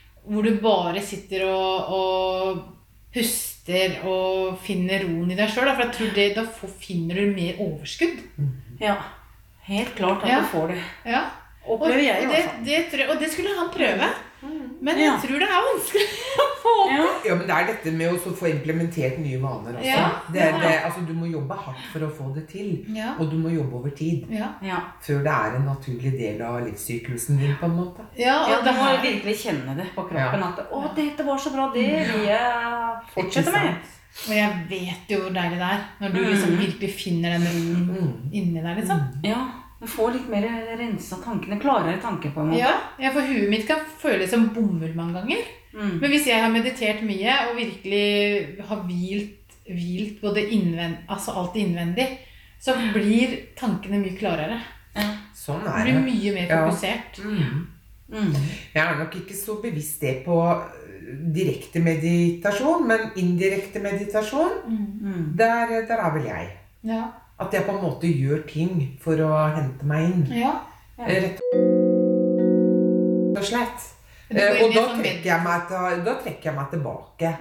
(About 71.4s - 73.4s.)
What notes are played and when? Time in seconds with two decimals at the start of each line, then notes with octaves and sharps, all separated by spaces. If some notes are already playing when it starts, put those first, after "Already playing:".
71.41 B4
71.52 F#3 A#3 D#4 F#4 C5
72.38 F#3 A#3 D#4 F#4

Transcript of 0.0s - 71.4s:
hvor du bare sitter og, og puster og finner roen i deg sjøl. For jeg tror det, da finner du mer overskudd. Ja. Helt klart at Ja. du får det. Ja. Opplever jeg i hvert det, fall. og det skulle han prøve. Men jeg Ja. tror det er vanskelig å få Ja. Ja, men det er dette med å få implementert nye vaner også. Ja, det, det, altså, du må jobbe hardt for å få det til. Ja. Og du må jobbe over tid. Ja, Ja. Før det er en naturlig del av livssyklusen din, på en måte. ja, Ja, og du det må virkelig kjenne det på kroppen. At 'Å, dette var så bra. Det vil jeg fortsette med'. Og jeg vet jo hvor deilig det er når du Mm. liksom virkelig finner den roen Mm. inni deg, liksom. Ja. Du får litt mer rensa tankene. Klarere tanker, på en måte. Ja, ja, for huet mitt kan føles som bomull mange ganger. Mm. Men hvis jeg har meditert mye og virkelig har hvilt, hvilt både innvend, altså alt innvendig, så blir tankene mye klarere. Sånn er det. blir mye mer Ja. fokusert. Mm. Mm. Jeg er nok ikke så bevisst det på øh, direkte meditasjon, men indirekte meditasjon, Mm. der, der er vel jeg. Ja. At jeg på en måte gjør ting for å hente meg inn. ja. Rett